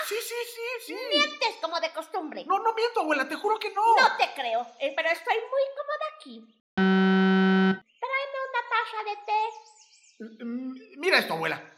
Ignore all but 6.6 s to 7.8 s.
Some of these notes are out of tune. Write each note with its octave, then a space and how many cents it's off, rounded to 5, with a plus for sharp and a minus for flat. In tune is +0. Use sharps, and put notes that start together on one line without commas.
F#3 +45